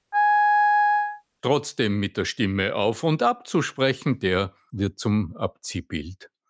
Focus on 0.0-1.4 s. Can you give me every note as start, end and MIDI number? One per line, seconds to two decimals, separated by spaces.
0.14 1.14 80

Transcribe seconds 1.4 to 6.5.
trotzdem mit der Stimme auf und ab zu sprechen, der wird zum Abziehbild